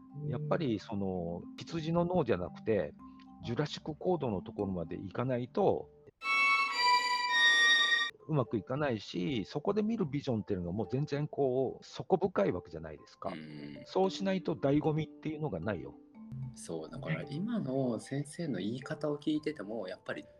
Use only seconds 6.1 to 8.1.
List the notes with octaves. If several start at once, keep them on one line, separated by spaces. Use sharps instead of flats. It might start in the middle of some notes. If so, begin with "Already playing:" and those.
C#6 E6
B5 D7
D6 A#6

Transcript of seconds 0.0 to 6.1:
やっぱりその羊の脳じゃなくて、ジュラシックコードのところまで行かないと